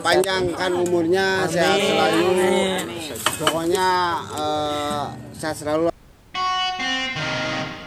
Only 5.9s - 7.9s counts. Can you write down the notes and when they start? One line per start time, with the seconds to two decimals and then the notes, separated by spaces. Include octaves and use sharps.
6.35 F#4
6.80 C4
7.16 C3 D#3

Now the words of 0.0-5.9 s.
dipanjangkan umurnya sehat selalu. Amin. Pokoknya eh, sehat selalu